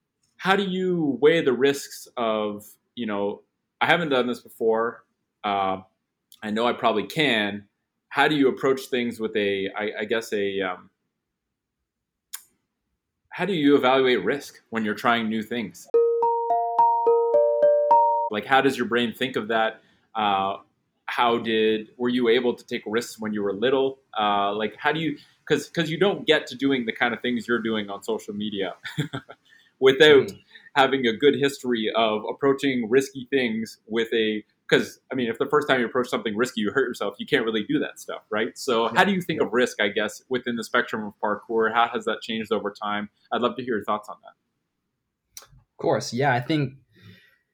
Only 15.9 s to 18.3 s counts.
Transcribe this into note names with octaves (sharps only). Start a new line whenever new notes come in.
A#4
A#5
F5
A#5
A#4
D5
D5
A#5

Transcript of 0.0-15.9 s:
how do you weigh the risks of you know I haven't done this before. Uh, I know I probably can. How do you approach things with a I, I guess a um, how do you evaluate risk when you're trying new things?